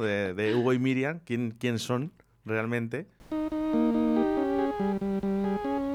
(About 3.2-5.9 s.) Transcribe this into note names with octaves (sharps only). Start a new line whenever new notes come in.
D#4
D#4
A#3
D#4
G4
C#4
G#4
G3
G3
G3
G#4
C#4